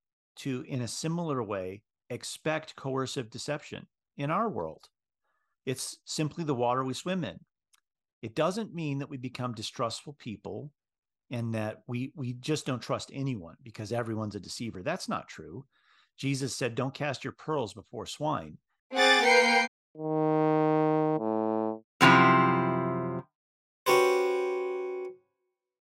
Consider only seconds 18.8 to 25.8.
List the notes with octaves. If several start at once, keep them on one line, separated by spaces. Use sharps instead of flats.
C4 G#4 F#5 D6 A6
A#3 B4 G5 C7 C#7
D#3
A2
F#2 C3 F3 E4
C#4 F#4 G4 B4 C5